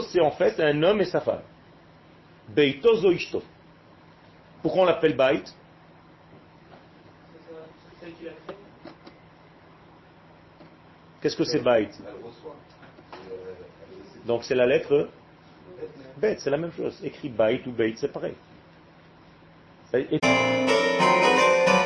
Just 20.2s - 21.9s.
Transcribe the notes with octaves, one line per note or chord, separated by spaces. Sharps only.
A#1 F2 E4 D5 F5
D4 E4 A4 A#4 C#5
F2 F#3 D#4 G5 B5 C6
D#4 F#4 G#4 B4
C5 D5 A5 C6
F3 F#3 B4 D5 A5